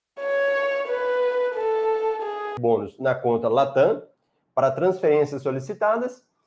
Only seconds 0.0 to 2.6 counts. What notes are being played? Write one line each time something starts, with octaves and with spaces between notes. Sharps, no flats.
C#5
B4
A4
G#4